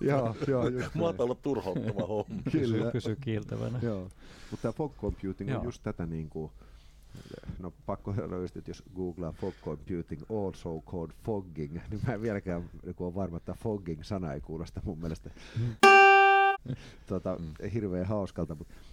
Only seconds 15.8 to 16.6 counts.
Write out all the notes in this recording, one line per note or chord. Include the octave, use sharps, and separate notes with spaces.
G4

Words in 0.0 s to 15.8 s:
Joo, joo. Matala turhauttava homma. Kyllä. Pysyy kiiltävänä. Joo, mutta tämä fog computing Joo. on just tätä niin kuin, no pakko että jos googlaa fog computing, also called fogging, niin mä en vieläkään niin ole varma, että fogging-sana ei kuulosta mun mielestä